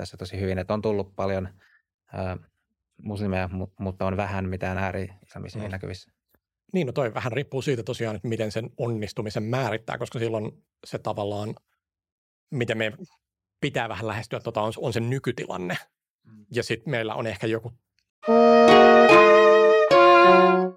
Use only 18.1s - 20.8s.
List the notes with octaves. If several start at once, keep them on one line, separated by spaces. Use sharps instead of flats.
A#3 D#5
F#4 G#4
G#3 F4 A4 G#5
F4 C#5
F#3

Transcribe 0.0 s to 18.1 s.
tässä tosi hyvin, että on tullut paljon ää, muslimeja, mutta on vähän mitään ääri-islamismia mm. näkyvissä? Niin, no toi vähän riippuu siitä tosiaan, että miten sen onnistumisen määrittää, koska silloin se tavallaan, miten me pitää vähän lähestyä, tota, on, on se nykytilanne. Mm. Ja sitten meillä on ehkä joku